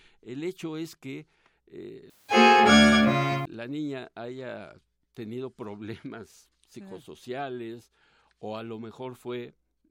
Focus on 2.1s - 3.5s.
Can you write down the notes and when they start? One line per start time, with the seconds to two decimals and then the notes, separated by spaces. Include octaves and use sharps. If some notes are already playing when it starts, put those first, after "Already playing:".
2.30 A#3 F#4 G#4 A4 C5 G#5
2.65 D2 D5 F#5 F6 G#6
3.02 C#3 F4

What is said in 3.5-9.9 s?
la niña haya tenido problemas psicosociales o a lo mejor fue,